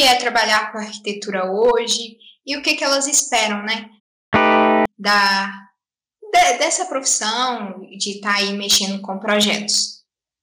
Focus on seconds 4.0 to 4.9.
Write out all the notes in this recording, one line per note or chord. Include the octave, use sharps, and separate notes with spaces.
A3 D#4 G4 B4